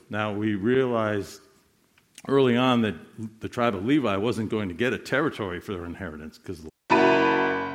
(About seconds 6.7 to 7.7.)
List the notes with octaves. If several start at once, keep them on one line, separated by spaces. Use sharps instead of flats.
F#1 E4 F#4 A5 B5 D#7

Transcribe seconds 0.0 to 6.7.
Now, we realized early on that the tribe of Levi wasn't going to get a territory for their inheritance because the